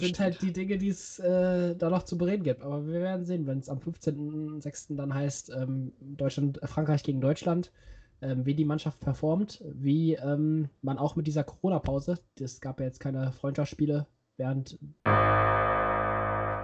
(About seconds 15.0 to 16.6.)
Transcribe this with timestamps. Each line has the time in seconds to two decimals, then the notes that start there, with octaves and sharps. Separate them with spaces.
15.06 G#1 G#2